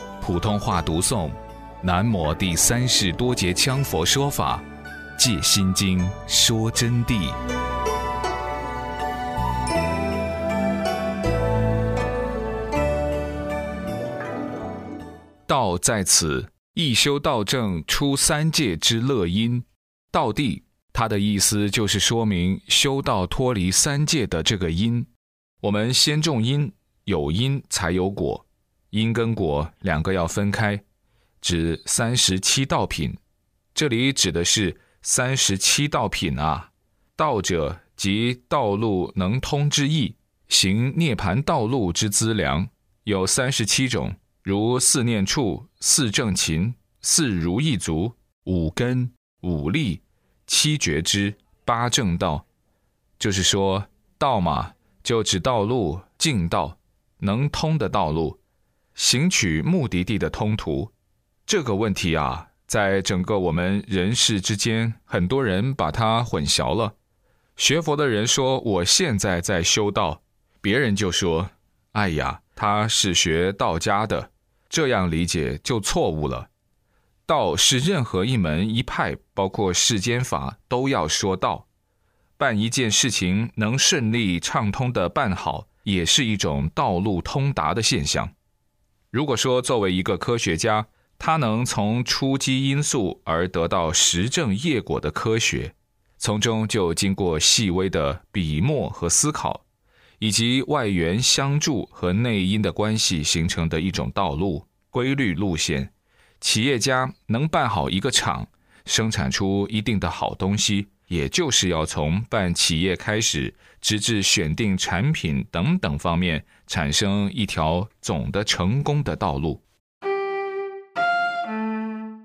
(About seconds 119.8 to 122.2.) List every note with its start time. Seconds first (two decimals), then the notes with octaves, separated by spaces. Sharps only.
120.02 G4
120.96 F5
121.47 A3